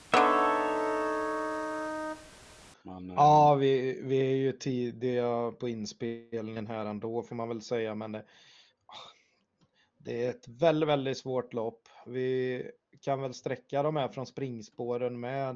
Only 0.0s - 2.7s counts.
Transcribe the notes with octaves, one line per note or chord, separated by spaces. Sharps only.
D3 B3 D#4 A4 C#5 E5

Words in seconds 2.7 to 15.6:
Men, eh, Ja, vi, vi är ju tidiga på inspelningen här ändå får man väl säga, men det, det är ett väldigt, väldigt svårt lopp. Vi kan väl sträcka de här från springspåren med.